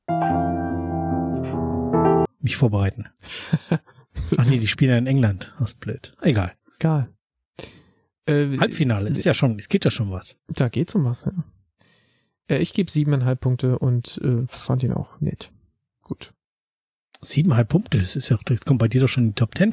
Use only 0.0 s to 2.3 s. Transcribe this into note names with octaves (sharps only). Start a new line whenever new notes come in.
E3 F5
G5
F2 F5
E3
F2
E3
F2
C3
E2
E2
E3 A4
G4